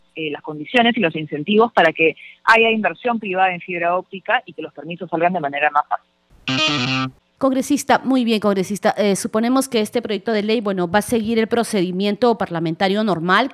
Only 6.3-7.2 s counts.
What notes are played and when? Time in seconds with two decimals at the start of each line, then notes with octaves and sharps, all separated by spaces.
6.49 C3
6.58 D#4
6.68 D3
6.77 B2
6.87 C3